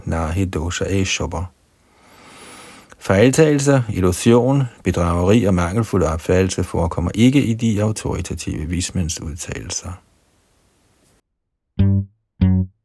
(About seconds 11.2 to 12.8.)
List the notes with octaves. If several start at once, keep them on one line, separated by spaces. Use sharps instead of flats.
G2 G3
F#2 F#3